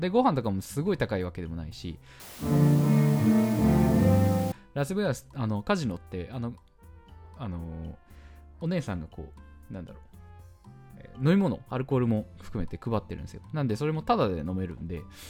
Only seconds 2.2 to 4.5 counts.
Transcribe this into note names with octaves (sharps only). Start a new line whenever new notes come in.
D#2 D3 F3
D3 A3 D#4
A#2 A3 D#4
D2 C3 F3 A3
G2 F3 C4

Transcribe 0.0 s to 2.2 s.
で、ご飯とかもすごい高いわけでもないし、